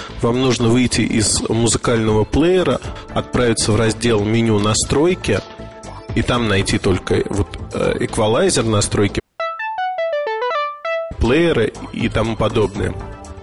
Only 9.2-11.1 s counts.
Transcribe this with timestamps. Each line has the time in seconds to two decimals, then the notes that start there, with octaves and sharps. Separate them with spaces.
9.40 E5
9.59 A5
9.78 F#5
9.98 E5
10.13 D5
10.27 A4
10.42 B4
10.50 E5
10.55 D5
10.85 E5